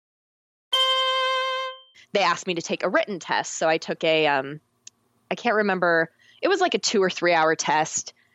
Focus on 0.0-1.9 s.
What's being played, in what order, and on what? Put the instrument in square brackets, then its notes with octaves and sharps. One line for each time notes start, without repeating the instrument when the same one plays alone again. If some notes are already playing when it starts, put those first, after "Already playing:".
[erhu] C5 [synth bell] G7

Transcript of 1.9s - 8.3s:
they asked me to take a written test. So I took a um, I can't remember, it was like a two or three hour test